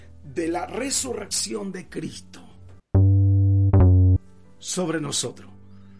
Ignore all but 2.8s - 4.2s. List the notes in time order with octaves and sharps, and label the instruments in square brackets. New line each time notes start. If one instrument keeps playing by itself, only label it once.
[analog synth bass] G2
G2
F#2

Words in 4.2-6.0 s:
sobre nosotros.